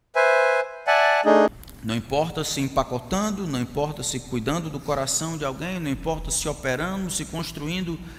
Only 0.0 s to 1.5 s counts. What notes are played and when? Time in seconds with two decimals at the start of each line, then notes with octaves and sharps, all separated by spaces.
0.16 B4 C5 E5 G#5
0.87 D5 E5 F#5 G#5 A5
1.25 A3 D4 D#4 G#4 D#5